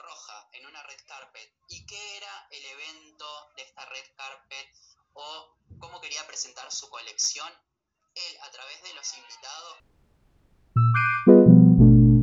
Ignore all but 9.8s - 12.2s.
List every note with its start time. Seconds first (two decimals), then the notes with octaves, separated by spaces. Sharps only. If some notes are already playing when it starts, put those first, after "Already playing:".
10.76 A#2 E6
10.94 D6 F#6 G6 C7 D7 D#7
11.27 G3 B3 F4 G#4 B4 D#5
11.46 B2 F3 G3 B3
11.78 G#1 B2 A3 D4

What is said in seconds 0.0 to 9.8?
roja, en una red carpet. ¿Y qué era el evento de esta red carpet o cómo quería presentar su colección, él a través de los invitados